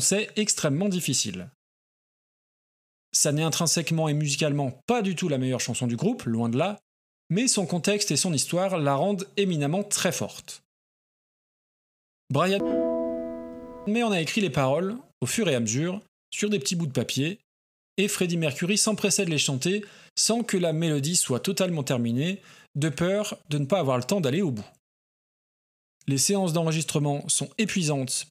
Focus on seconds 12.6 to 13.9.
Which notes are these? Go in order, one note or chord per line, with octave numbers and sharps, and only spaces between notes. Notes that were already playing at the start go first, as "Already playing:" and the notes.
Already playing: B3 E4
B3 E4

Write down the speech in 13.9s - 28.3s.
May en a écrit les paroles, au fur et à mesure, sur des petits bouts de papier, et Freddie Mercury s'empressait de les chanter sans que la mélodie soit totalement terminée, de peur de ne pas avoir le temps d'aller au bout. Les séances d'enregistrement sont épuisantes